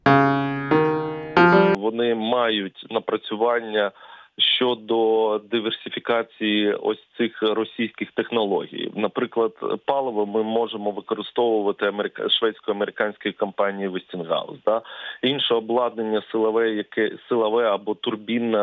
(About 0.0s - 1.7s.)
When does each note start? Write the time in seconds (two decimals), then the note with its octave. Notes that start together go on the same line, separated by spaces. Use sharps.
0.06 C#3
0.71 D#3
1.37 F3
1.52 G3